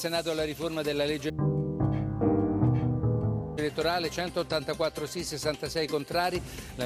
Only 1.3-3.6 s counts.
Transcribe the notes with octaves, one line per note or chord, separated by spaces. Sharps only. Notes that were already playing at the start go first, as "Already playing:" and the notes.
Already playing: D#2
D3 D#3 G3 B3
G#1 C#3
G2 D#3 G3 A#3
D#2 B2
B2
A#2 D#3 G#3 B3 D#4
A2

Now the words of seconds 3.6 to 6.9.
elettorale, 184 sì, 66 contrari, la